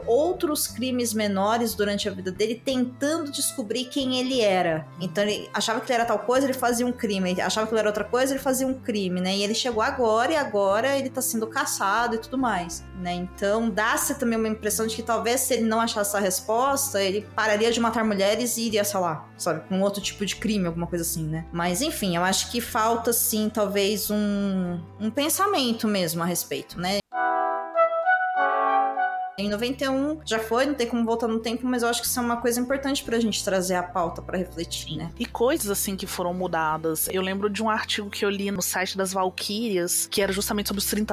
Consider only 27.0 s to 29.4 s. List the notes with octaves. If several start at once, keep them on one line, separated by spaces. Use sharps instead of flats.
B3 E4 G4 F#5
E5
F#5
A3 C#4 G4 F#5
G5
F#5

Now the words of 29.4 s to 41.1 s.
Em 91 já foi, não tem como voltar no tempo, mas eu acho que isso é uma coisa importante pra gente trazer a pauta pra refletir, né? E coisas assim que foram mudadas. Eu lembro de um artigo que eu li no site das Valkyrias, que era justamente sobre os 30